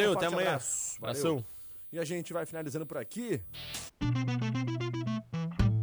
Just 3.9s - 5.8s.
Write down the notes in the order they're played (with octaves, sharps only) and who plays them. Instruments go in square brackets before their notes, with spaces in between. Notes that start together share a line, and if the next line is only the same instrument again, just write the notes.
[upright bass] B2 [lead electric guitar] D4
[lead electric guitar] C4
B3
A3
C4
E4
F4
E4
A3
E3
[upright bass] A2 [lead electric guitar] G3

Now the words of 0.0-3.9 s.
Valeu, até amanhã. Abraço. Valeu. E a gente vai finalizando por aqui.